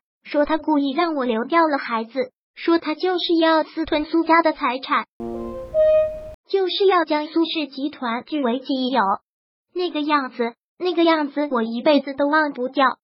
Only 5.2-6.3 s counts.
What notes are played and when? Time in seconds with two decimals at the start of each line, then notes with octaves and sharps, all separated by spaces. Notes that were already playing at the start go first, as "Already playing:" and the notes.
Already playing: A#2 A#3
5.35 C5
5.74 D#5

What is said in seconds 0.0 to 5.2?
说他故意让我流掉了孩子，说他就是要私吞苏家的财产，